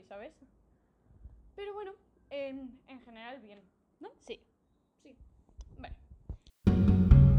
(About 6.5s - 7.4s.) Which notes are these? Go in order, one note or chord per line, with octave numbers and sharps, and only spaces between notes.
F#2
F#2
C#3